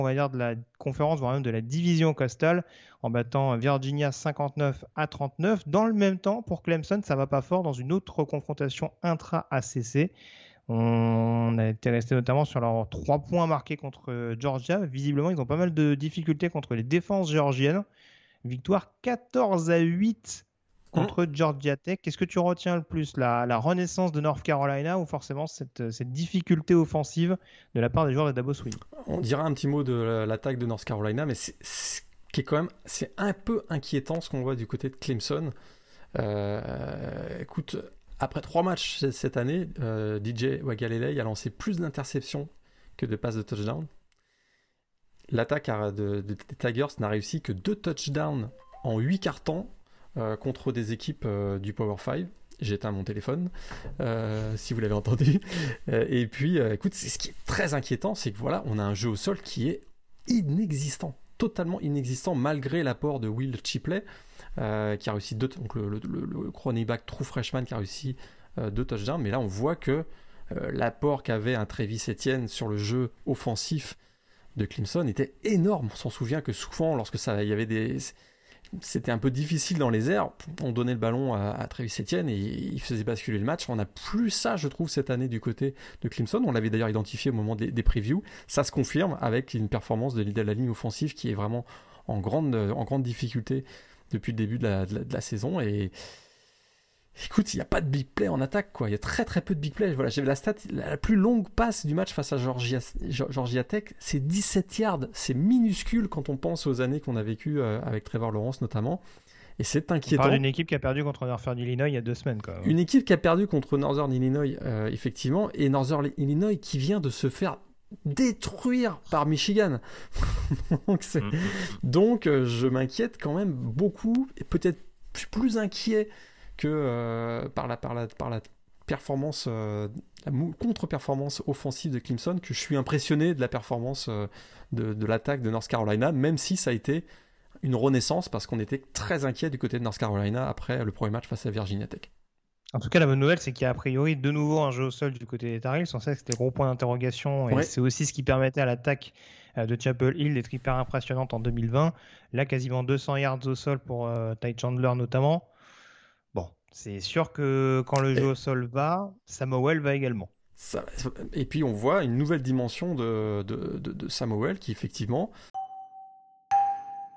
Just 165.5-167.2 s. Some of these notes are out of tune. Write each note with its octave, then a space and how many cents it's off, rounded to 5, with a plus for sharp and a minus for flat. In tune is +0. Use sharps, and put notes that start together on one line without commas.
G5 -30
G5 +30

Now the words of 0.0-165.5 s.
va dire, de la conférence, voire même de la division costale, en battant Virginia 59 à 39. Dans le même temps, pour Clemson, ça va pas fort dans une autre confrontation intra-ACC. On a été resté notamment sur leurs trois points marqués contre Georgia. Visiblement, ils ont pas mal de difficultés contre les défenses géorgiennes. Victoire 14 à 8 contre Georgia Tech. Qu'est-ce que tu retiens le plus la, renaissance de North Carolina ou forcément cette, difficulté offensive de la part des joueurs de Davos Swing On dirait un petit mot de l'attaque de North Carolina, mais c'est qui est quand même c'est un peu inquiétant ce qu'on voit du côté de Clemson. Euh, écoute, après trois matchs cette année, euh, DJ Wagalele a lancé plus d'interceptions que de passes de touchdown. L'attaque des Tigers n'a réussi que deux touchdowns en huit cartons contre des équipes euh, du Power 5. J'ai éteint mon téléphone, euh, si vous l'avez entendu. et puis, écoute, ce qui est très inquiétant, c'est que voilà, on a un jeu au sol qui est inexistant, totalement inexistant, malgré l'apport de Will Chipley, qui a réussi deux, donc le, le, back true freshman qui a réussi deux touchdowns. Mais là, on voit que l'apport qu'avait un Travis Etienne sur le jeu offensif de Clemson était énorme. On s'en souvient que souvent, lorsque ça, il y avait des c'était un peu difficile dans les airs. On donnait le ballon à, Travis Etienne et il faisait basculer le match. On n'a plus ça, je trouve, cette année du côté de Clemson. On l'avait d'ailleurs identifié au moment des, des, previews. Ça se confirme avec une performance de, de, la ligne offensive qui est vraiment en grande, en grande difficulté depuis le début de la, de la saison. Et, Écoute, il n'y a pas de big play en attaque, quoi. Il y a très très peu de big play. Voilà, j'avais la stat, la plus longue passe du match face à Georgia, Georgia Tech, c'est 17 yards. C'est minuscule quand on pense aux années qu'on a vécues euh, avec Trevor Lawrence notamment. Et c'est inquiétant. On parle d'une équipe qui a perdu contre Northern Illinois il y a deux semaines. Quoi. Une équipe qui a perdu contre Northern Illinois, euh, effectivement, et Northern Illinois qui vient de se faire détruire par Michigan. donc, mm, mm, mm. donc euh, je m'inquiète quand même beaucoup, et peut-être plus inquiet que euh, par, la, par, la, par la performance, euh, la contre-performance offensive de Clemson, que je suis impressionné de la performance euh, de, de l'attaque de North Carolina, même si ça a été une renaissance parce qu'on était très inquiet du côté de North Carolina après le premier match face à Virginia Tech. En tout cas, la bonne nouvelle, c'est qu'il y a a priori de nouveau un jeu au sol du côté des Tar Heels. On sait que c'était gros point d'interrogation et c'est aussi ce qui permettait à l'attaque de Chapel Hill d'être hyper impressionnante en 2020. Là, quasiment 200 yards au sol pour Ty Chandler notamment. C'est sûr que quand le jeu au sol va, Samuel va également. et puis on voit une nouvelle dimension de, de, Samuel qui effectivement